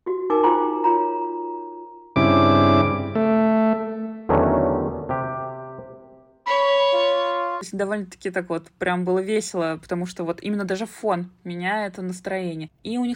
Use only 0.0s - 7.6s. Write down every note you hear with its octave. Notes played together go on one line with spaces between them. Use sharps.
F#4 G4
D#4 A#4 G#5 D6
F4 G#4 C5 G5 A#5 C6
F4 C#5 A#5
G2 C#3 C4 E4 D6
A3
E2 D3 D#3 F#3 A3 C#4
C3 G4
C#5 B5
F4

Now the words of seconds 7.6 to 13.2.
есть довольно-таки так вот прям было весело, потому что вот именно даже фон меняет настроение. И у них,